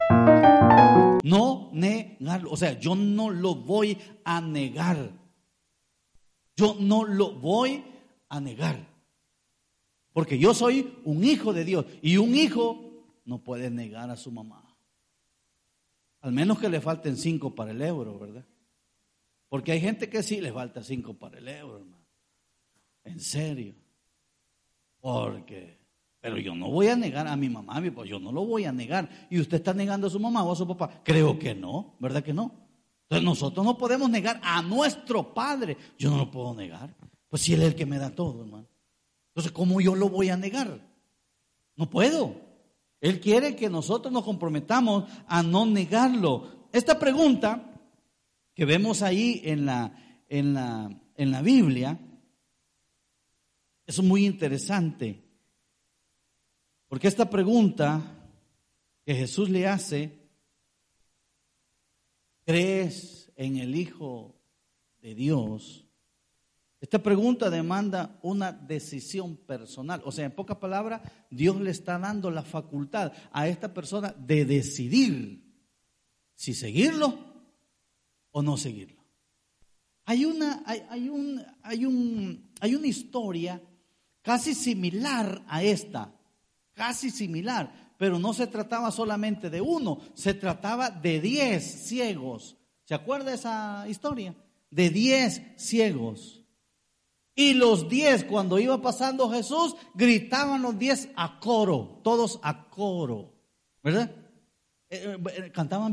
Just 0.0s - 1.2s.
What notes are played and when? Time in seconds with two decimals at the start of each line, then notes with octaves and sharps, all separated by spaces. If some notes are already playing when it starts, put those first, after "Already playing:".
Already playing: E5
0.10 A#2
0.27 D#4
0.43 D4 G5
0.61 A#2
0.70 A5
0.77 B3 G#5
0.95 F#3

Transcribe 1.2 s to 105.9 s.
No negarlo. O sea, yo no lo voy a negar. Yo no lo voy a negar. Porque yo soy un hijo de Dios. Y un hijo no puede negar a su mamá. Al menos que le falten cinco para el euro, ¿verdad? Porque hay gente que sí le falta cinco para el euro, hermano. En serio. Porque pero yo no voy a negar a mi mamá, pues yo no lo voy a negar. ¿Y usted está negando a su mamá o a su papá? Creo que no, ¿verdad que no? Entonces nosotros no podemos negar a nuestro padre. Yo no lo puedo negar. Pues si él es el que me da todo, hermano. Entonces, ¿cómo yo lo voy a negar? No puedo. Él quiere que nosotros nos comprometamos a no negarlo. Esta pregunta que vemos ahí en la, en la, en la Biblia es muy interesante. Porque esta pregunta que Jesús le hace, ¿crees en el Hijo de Dios? Esta pregunta demanda una decisión personal. O sea, en pocas palabras, Dios le está dando la facultad a esta persona de decidir si seguirlo o no seguirlo. Hay una, hay, hay, un, hay, un, hay una historia casi similar a esta casi similar, pero no se trataba solamente de uno, se trataba de diez ciegos. ¿Se acuerda esa historia? De diez ciegos. Y los diez, cuando iba pasando Jesús, gritaban los diez a coro, todos a coro, ¿verdad? Eh, eh, cantaban